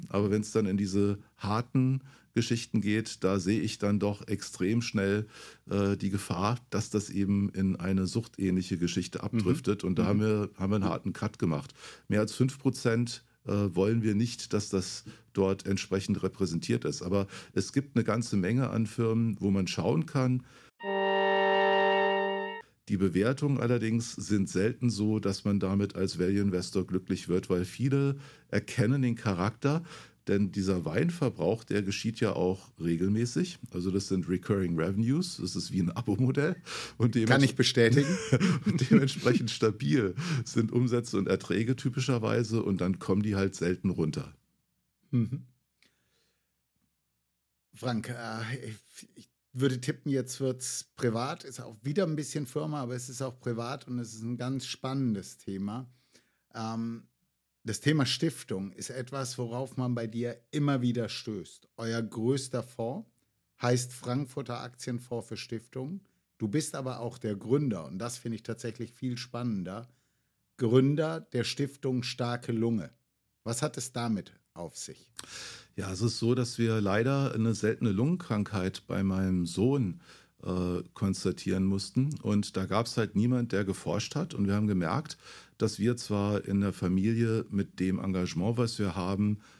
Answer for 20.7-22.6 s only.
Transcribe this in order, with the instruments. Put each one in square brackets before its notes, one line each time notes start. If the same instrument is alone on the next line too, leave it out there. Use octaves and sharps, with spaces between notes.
[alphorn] G3 [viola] A4 A#5